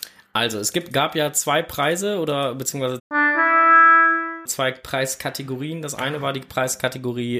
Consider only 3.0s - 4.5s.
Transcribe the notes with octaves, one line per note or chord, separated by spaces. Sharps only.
D4
E4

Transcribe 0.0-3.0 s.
Also, es gibt, gab ja zwei Preise oder beziehungsweise